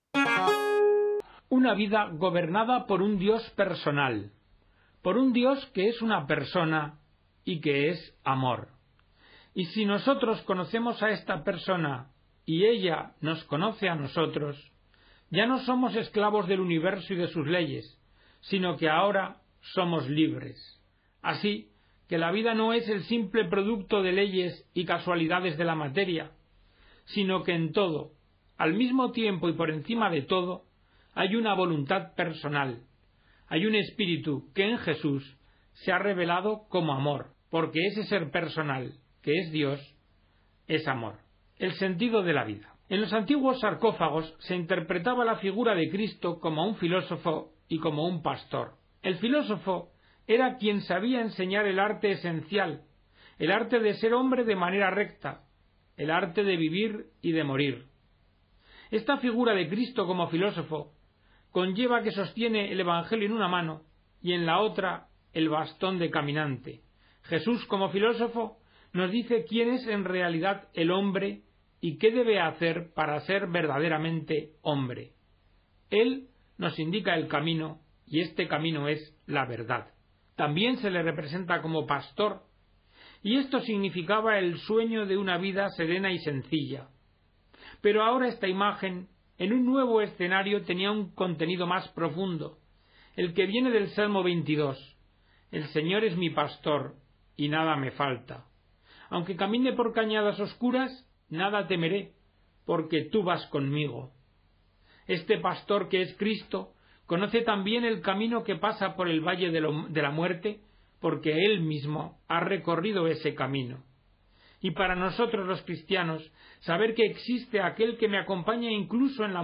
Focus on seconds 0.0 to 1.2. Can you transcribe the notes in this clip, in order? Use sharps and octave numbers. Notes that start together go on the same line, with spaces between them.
C#4
A#3
F#3
G#4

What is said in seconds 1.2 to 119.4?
una vida gobernada por un Dios personal, por un Dios que es una persona y que es amor. Y si nosotros conocemos a esta persona y ella nos conoce a nosotros, ya no somos esclavos del universo y de sus leyes, sino que ahora somos libres. Así que la vida no es el simple producto de leyes y casualidades de la materia, sino que en todo, al mismo tiempo y por encima de todo, hay una voluntad personal, hay un espíritu que en Jesús se ha revelado como amor, porque ese ser personal, que es Dios, es amor. El sentido de la vida. En los antiguos sarcófagos se interpretaba la figura de Cristo como un filósofo y como un pastor. El filósofo era quien sabía enseñar el arte esencial, el arte de ser hombre de manera recta, el arte de vivir y de morir. Esta figura de Cristo como filósofo conlleva que sostiene el Evangelio en una mano y en la otra el bastón de caminante. Jesús como filósofo nos dice quién es en realidad el hombre y qué debe hacer para ser verdaderamente hombre. Él nos indica el camino y este camino es la verdad. También se le representa como pastor y esto significaba el sueño de una vida serena y sencilla. Pero ahora esta imagen, en un nuevo escenario, tenía un contenido más profundo, el que viene del Salmo 22. El Señor es mi pastor, y nada me falta. Aunque camine por cañadas oscuras, nada temeré, porque tú vas conmigo. Este pastor que es Cristo conoce también el camino que pasa por el valle de, la muerte, porque él mismo ha recorrido ese camino. Y para nosotros los cristianos, saber que existe aquel que me acompaña incluso en la